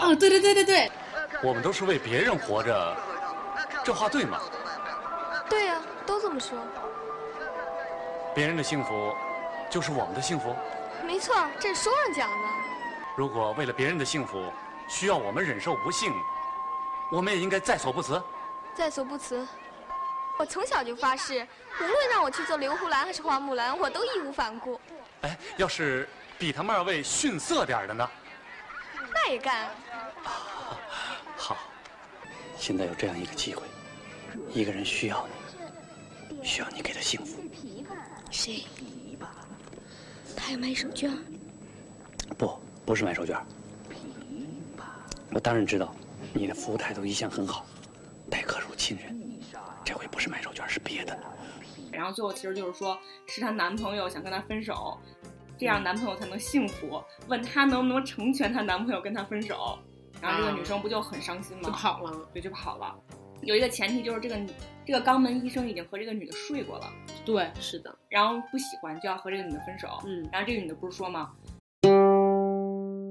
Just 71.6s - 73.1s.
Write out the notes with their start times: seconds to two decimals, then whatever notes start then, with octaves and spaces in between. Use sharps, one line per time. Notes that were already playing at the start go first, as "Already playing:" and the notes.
71.84 G3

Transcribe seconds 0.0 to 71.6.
哦，对对对对对，我们都是为别人活着，这话对吗？对呀、都这么说。别人的幸福，就是我们的幸福。没错，这是书上讲的。如果为了别人的幸福，需要我们忍受不幸，我们也应该在所不辞。在所不辞。我从小就发誓，无论让我去做刘胡兰还是花木兰，我都义无反顾。哎，要是比他们二位逊色点儿的呢？那也干。好，现在有这样一个机会，一个人需要你，需要你给他幸福。谁？他要买手绢。不，不是买手绢。我当然知道，你的服务态度一向很好，待客如亲人。这回不是买手绢，是别的。然后最后其实就是说，是她男朋友想跟她分手，这样男朋友才能幸福，问她能不能成全她男朋友跟她分手，然后这个女生不就很伤心吗？就跑了，对，就跑了。有一个前提就是这个这个肛门医生已经和这个女的睡过了，对，是的，然后不喜欢就要和这个女的分手，嗯，然后这个女的不是说吗？